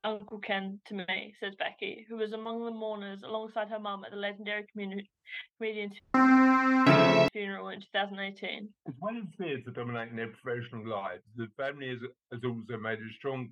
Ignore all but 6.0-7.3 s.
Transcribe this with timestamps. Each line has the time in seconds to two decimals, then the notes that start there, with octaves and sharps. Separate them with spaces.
6.14 C4
6.86 C#3 F3 A3 E5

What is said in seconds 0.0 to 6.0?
Uncle Ken to me, says Becky, who was among the mourners alongside her mum at the legendary communi- comedian's